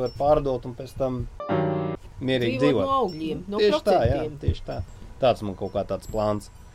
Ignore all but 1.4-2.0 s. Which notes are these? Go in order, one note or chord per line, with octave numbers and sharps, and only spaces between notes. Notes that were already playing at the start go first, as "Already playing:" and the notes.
Already playing: D5
G2 D#3 F#3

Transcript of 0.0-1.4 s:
var pārdot un pēc tam